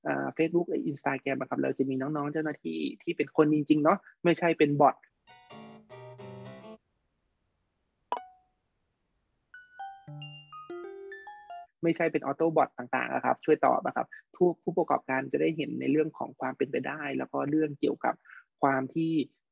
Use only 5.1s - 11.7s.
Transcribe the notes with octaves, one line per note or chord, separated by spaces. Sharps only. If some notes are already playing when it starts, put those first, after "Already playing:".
B4 F#5 A#5
A1 D3 C#4 D5 F5 A#5
B2 D#4 G4 A#4
G2 B2 F#3 G3 C4
C2 G3 C4 C#4 B4 E5
E3 F3 A3
F#5 B5
F#6
G5
D3
F7
D#6
F4
G4
A6
G#5
F5